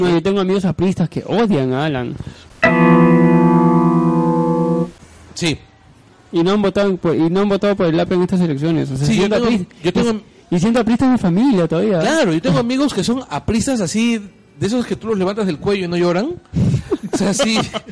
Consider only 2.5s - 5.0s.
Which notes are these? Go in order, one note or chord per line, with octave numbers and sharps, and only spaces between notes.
E3 F3 B3 E5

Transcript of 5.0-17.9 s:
Sí. Y no han votado por, y no han votado por el APE en estas elecciones. O sea, Sí, tengo- yo tengo- Y siendo apristas de familia todavía. Claro, yo tengo amigos que son apristas así, de esos que tú los levantas del cuello y no lloran. O sea, así,